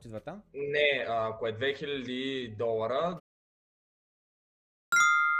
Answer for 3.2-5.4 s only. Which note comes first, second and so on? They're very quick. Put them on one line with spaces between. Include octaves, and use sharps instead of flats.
F6 C7 D#6